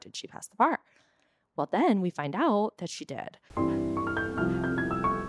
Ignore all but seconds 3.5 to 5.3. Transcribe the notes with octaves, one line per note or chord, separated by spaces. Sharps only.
G2 E3 G3 C4 E4 C6
C#6
F6
G6
C2 C3 F3 F6
G6
G#6
E6
C#6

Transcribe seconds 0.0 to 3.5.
Did she pass the bar well, then we find out that she did.